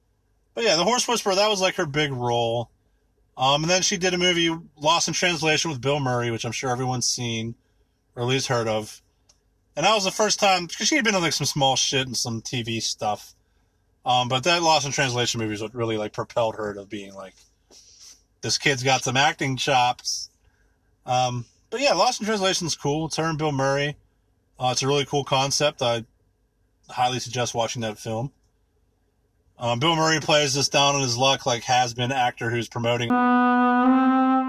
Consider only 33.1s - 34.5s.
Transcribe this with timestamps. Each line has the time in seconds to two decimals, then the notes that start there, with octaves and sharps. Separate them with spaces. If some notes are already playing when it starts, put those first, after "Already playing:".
Already playing: B3
33.84 C4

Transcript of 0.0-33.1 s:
But yeah, the Horse Whisperer that was like her big role. Um, and then she did a movie Lost in Translation with Bill Murray, which I'm sure everyone's seen or at least heard of. And that was the first time because she had been in like some small shit and some TV stuff. Um, but that Lost in Translation movie is what really like propelled her to being like, this kid's got some acting chops. Um, but yeah, Lost in Translation is cool. It's her and Bill Murray. Uh, it's a really cool concept. I highly suggest watching that film. Um, Bill Murray plays this down on his luck, like has been actor who's promoting